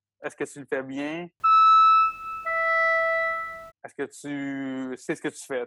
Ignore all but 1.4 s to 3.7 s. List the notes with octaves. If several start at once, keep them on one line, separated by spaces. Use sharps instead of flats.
E6
E5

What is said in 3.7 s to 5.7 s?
Est-ce que tu sais ce que tu fais?